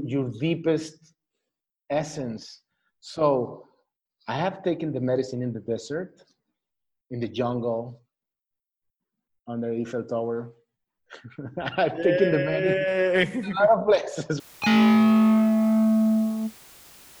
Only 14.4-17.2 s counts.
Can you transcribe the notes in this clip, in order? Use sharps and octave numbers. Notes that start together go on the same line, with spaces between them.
A3 G#5